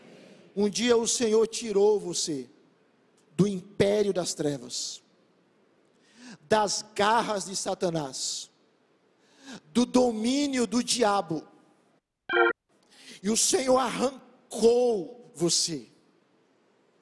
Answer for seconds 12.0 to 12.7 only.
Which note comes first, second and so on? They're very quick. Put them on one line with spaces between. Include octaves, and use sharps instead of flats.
G5 F4 A#4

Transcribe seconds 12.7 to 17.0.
E o Senhor arrancou você.